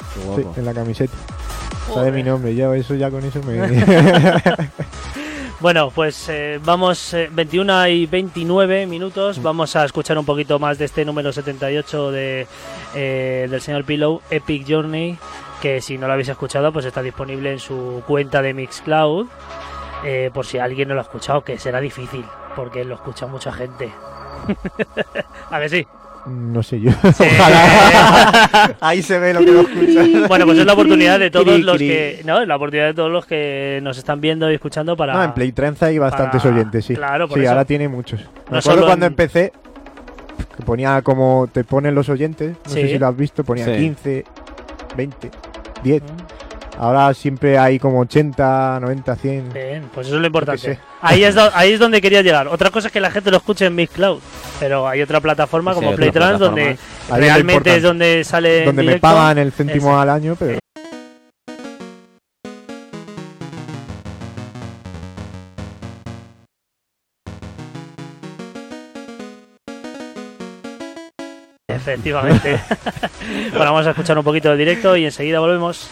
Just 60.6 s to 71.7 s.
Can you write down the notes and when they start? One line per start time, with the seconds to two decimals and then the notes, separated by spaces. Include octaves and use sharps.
60.76 D#4
60.84 E4
60.92 B3 D#4
61.48 B3 D#4
61.59 B3
61.64 A#3 C#4
61.80 F#3 A#3
62.45 G#3 B3
62.69 A#3 C#4
62.93 E3 G#3
63.07 G#3
63.17 D#3 F#3
63.41 C#3 E3
63.52 E3
63.57 B2 D#3
63.69 D#3
63.73 A#2 C#3
63.89 E2 G#2
64.05 E2 G#2
64.21 F#2 A#2
64.37 G#2 B2
64.54 B2
64.61 F#2 A#2
64.85 F#2
64.94 E2
65.02 F#2
65.17 E2 G#2
65.34 F#2
65.58 E2 G#2
65.82 F#2 A#2
66.06 F#2 A#2
67.27 E2 G#2
67.43 E2 G#2
67.58 B2 D#3
67.74 C#3 E3
67.99 C#3 E3
68.23 D#3 F#3
68.39 F#3 A#3
68.55 A#3 C#4
68.71 B3 D#4
68.95 A#3 C#4
69.09 A#3
69.20 G#3 B3
69.68 A#3 C#4
69.84 B3 D#4
69.94 C#4
69.99 B3 D#4
70.16 G#3 B3
70.40 F#3 A#3
70.64 A#3 C#4
70.80 C#4 E4
70.96 E4
71.19 C#4 E4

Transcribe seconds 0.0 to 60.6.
qué guapo. en la camiseta. Joder. mi nombre, ya eso ya con eso me. Bueno, pues eh, vamos eh, 21 y 29 minutos. Vamos a escuchar un poquito más de este número 78 de, eh, del señor Pillow, Epic Journey, que si no lo habéis escuchado, pues está disponible en su cuenta de Mixcloud. eh, por si alguien no lo ha escuchado, que será difícil, porque lo escucha mucha gente. a ver sí. No sé yo. Ojalá. Ahí se ve lo que lo escuchas. Bueno, pues es la oportunidad de todos los que. No, es la oportunidad de todos los que nos están viendo y escuchando para. No, en Playtrance hay bastantes para- oyentes, sí. Claro, por sí, eso. ahora tiene muchos. Me No acuerdo solo cuando en- empecé, que ponía como te ponen los oyentes, no Sí. sé si lo has visto, ponía Sí. 15, 20, 10. Ahora siempre hay como 80, 90, 100. Bien, pues eso es lo importante. Ahí es, ahí es donde quería llegar. Otra cosa es que la gente lo escuche en Mixcloud, pero hay otra plataforma Sí, como Playtrans donde. Ahí realmente es donde sale. en Donde me pagan el céntimo al año, pero.